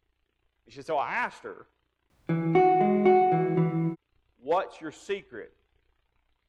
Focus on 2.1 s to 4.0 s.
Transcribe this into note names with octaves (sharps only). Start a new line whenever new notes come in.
E3
F#4
G#3
F#4
E3
E3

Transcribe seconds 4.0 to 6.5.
What's your secret?